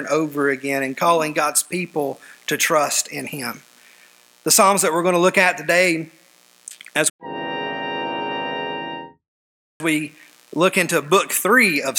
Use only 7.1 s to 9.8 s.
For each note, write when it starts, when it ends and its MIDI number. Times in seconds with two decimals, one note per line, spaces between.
7.22 9.09 32
7.22 9.09 40
7.22 9.09 49
7.22 9.09 52
7.22 9.09 79
7.22 9.09 82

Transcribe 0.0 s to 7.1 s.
and over again and calling God's people to trust in Him. The Psalms that we're going to look at today as